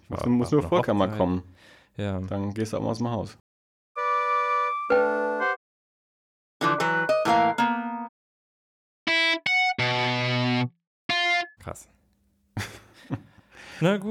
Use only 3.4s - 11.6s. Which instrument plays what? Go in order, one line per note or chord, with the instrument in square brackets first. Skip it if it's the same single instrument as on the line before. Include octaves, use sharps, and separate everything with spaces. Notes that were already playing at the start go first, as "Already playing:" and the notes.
[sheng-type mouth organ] B4 D5 [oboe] D6
[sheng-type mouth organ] A3 D4 [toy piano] B4 G5
[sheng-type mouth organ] G4 F#5 [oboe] C5
[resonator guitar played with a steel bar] D3 E3 F3
E3 F#3 B4
D#5
A2 E3 A#3 F5
A#3 B3
[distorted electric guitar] E4
F#5
B2
F4